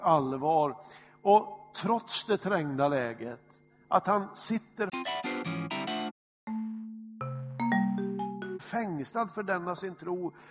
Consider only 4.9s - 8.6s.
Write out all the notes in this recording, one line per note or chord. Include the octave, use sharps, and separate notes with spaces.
C4 F4
D5 E5 F#5 B5
B3 D4 F4 G4 B4 C5
G#2 E3 F3 C#4
D3 G3 C4 E4 E5 A#5
A3 D4 F4 C5 E5 F#5
A3
C3
A#3
G3
G4
G#5
F#4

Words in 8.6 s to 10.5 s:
fängslad för denna sin tro,